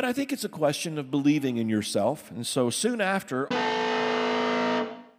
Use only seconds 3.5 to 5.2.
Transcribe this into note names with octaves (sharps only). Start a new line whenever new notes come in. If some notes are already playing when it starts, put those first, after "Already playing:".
B3 A4